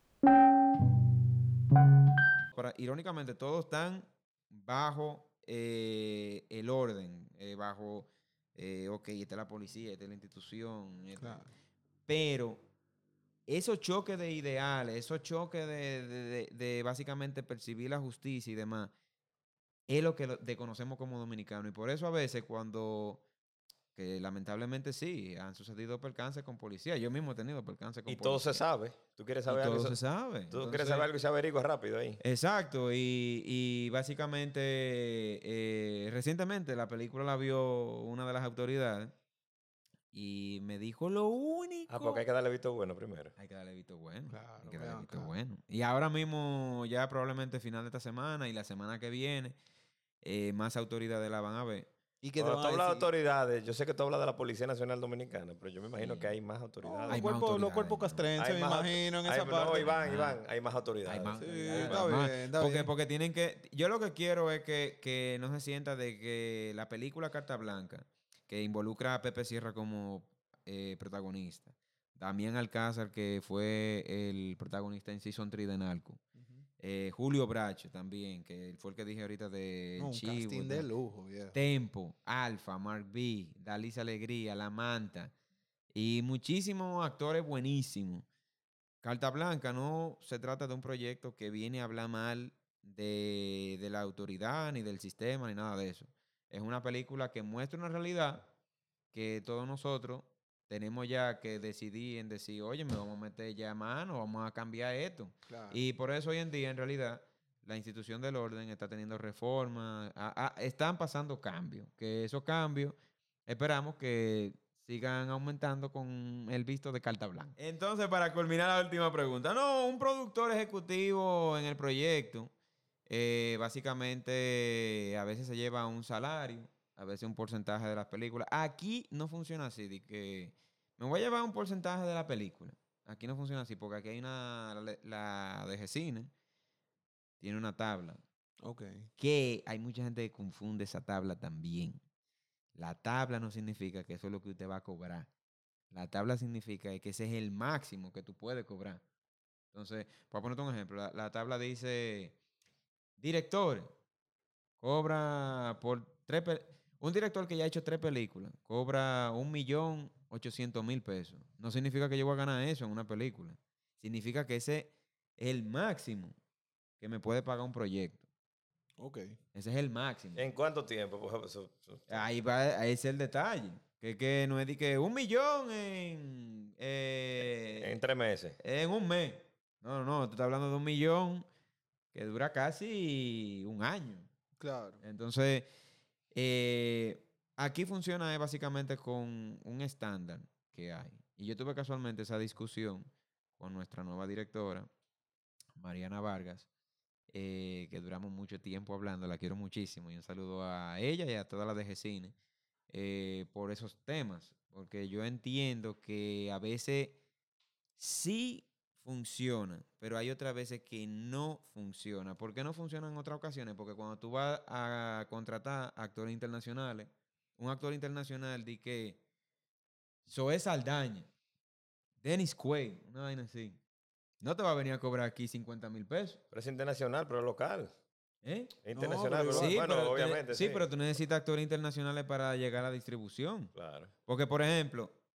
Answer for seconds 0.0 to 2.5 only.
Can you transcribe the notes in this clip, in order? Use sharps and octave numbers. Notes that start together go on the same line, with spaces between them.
C#4 G5
G2 B2
C#3 F#5
G6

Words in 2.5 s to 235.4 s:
para, irónicamente, todos están bajo eh, el orden, eh, bajo, eh, ok, esta es la policía, esta es la institución. Claro. Pero esos choques de ideales, esos choques de, de- de- de básicamente percibir la justicia y demás, es lo que lo- desconocemos como dominicanos. Y por eso a veces cuando, que lamentablemente sí, han sucedido percances con policía. Yo mismo he tenido percances con Y policía. todo se sabe. Tú quieres Y saber algo. todo y se sabe. Tú quieres saber algo y se averigua rápido ahí. Exacto, y, y básicamente eh, recientemente la película la vio una de las autoridades y me dijo lo único. Ah, porque hay que darle visto bueno primero. Hay que darle visto bueno. Claro, hay que darle vean visto acá. bueno. Y ahora mismo, ya probablemente final de esta semana y la semana que viene, eh, más autoridades la van a ver. ¿Y Cuando van tú hablas de autoridades, yo sé que tú hablas de la Policía Nacional Dominicana, pero yo me imagino Sí. que hay más No, autoridades. Hay más cuerpos, los cuerpos ¿no? castrenses, me más imagino, en hay- esa no, parte. Iván, Ah. Iván, hay más autoridades. Hay más, Sí, hay está más. bien, está porque, bien. porque tienen que. Yo lo que quiero es que, que no se sienta de que la película Carta Blanca, que involucra a Pepe Sierra como eh, protagonista, Damián Alcázar, que fue el protagonista en Season 3 de Narco, eh, Julio Bracho también, que fue el que dije ahorita de No, un Chivo, casting de- lujo, viejo. Tempo, Alfa, Mark B, Dalisa Alegría, La Manta y muchísimos actores buenísimos. Carta Blanca no se trata de un proyecto que viene a hablar mal de, de la autoridad, ni del sistema, ni nada de eso. Es una película que muestra una realidad que todos nosotros tenemos ya que decidir en decir, oye, me vamos a meter ya mano, vamos a cambiar esto. Claro. Y por eso hoy en día, en realidad, la institución del orden está teniendo reformas, están pasando cambios, que esos cambios esperamos que sigan aumentando con el visto de carta blanca. Entonces, para culminar la última pregunta, no, un productor ejecutivo en el proyecto, eh, básicamente a veces se lleva un salario, a veces un porcentaje de las películas. Aquí no funciona así, de que me voy a llevar un porcentaje de la película. Aquí no funciona así, porque aquí hay una, la, la de Gcine, tiene una tabla, Ok. que hay mucha gente que confunde esa tabla también. La tabla no significa que eso es lo que usted va a cobrar. La tabla significa que ese es el máximo que tú puedes cobrar. Entonces, para ponerte un ejemplo, la, la tabla dice, director, cobra por tres... Un director que ya ha hecho tres películas, cobra un millón ochocientos mil pesos. No significa que yo voy a ganar eso en una película. Significa que ese es el máximo que me puede pagar un proyecto. Ok. Ese es el máximo. ¿En cuánto tiempo? Eso- Ahí va, ahí es el detalle. Que, que no es de que un millón en, eh, en tres meses. en un mes. No, no, no. Tú estás hablando de un millón que dura casi un año. Claro. Entonces, eh, aquí funciona eh, básicamente con un estándar que hay. Y yo tuve casualmente esa discusión con nuestra nueva directora, Mariana Vargas, eh, que duramos mucho tiempo hablando, la quiero muchísimo. Y un saludo a ella y a toda la de Cine por esos temas. Porque yo entiendo que a veces sí funciona, pero hay otras veces que no funciona. ¿Por qué no funciona en otras ocasiones? Porque cuando tú vas a contratar actores internacionales, un actor internacional de que Zoe Saldaña, Dennis Quaid, una vaina así, no te va a venir a cobrar aquí 50 mil pesos. Pero es internacional, pero es local. ¿Eh? Es internacional, pero pero, Sí, bueno, pero tú- obviamente. sí, Sí, pero tú necesitas actores internacionales para llegar a la distribución. Claro. Porque, por ejemplo,